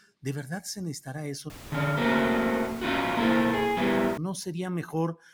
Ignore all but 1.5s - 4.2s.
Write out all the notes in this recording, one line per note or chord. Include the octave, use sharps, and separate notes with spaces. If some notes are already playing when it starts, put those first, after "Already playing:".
D3 C#4
A3 A#3 C4 C#4 F#4
C#4 D#4 F4 F#4
A#3 E4 A4 C5
G#4
G3 B3 E4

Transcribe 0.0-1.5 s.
¿de verdad se necesitará eso?